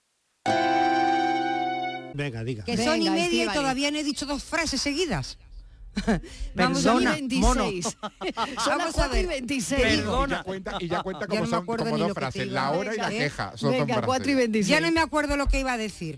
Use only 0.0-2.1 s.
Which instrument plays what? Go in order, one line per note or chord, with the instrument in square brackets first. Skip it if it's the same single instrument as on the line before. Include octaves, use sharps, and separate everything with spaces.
[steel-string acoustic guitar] C3 E4 F4 [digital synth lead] F#5 [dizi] G5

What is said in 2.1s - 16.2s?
Venga, diga. Que Venga, son y media y todavía no he dicho dos frases seguidas. Vamos a Y ver. mono. 26. Son las Vamos a 4 y ver. 26. Y ya cuenta, y ya cuenta Ya como no son como dos frases, la hora y la ¿eh? queja. Son Venga, frases. 4 y 26. Ya no me acuerdo lo que iba a decir.